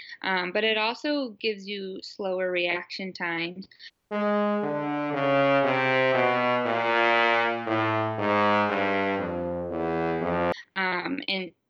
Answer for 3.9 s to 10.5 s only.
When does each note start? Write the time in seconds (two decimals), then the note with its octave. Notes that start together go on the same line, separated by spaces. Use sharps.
4.12 G#3
4.63 D3
5.13 C#3
5.64 C3
6.14 B2
6.66 A#2
7.67 A2
8.18 G#2
8.69 G2
9.19 F2
9.70 E2
10.21 F2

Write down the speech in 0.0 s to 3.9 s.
um, but it also gives you slower reaction times,